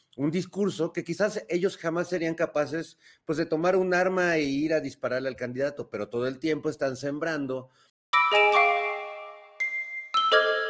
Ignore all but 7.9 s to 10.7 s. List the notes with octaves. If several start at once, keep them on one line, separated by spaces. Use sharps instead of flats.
B5 D6 E6 A#6 D7
G#4 D#5 G#5 D7 E7
F5 G5 C#6 D6 D7
C7
E6 G7
A4 C5 D#5 D6 F6 G#6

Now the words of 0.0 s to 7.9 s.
un discurso que quizás ellos jamás serían capaces pues de tomar un arma e ir a dispararle al candidato, pero todo el tiempo están sembrando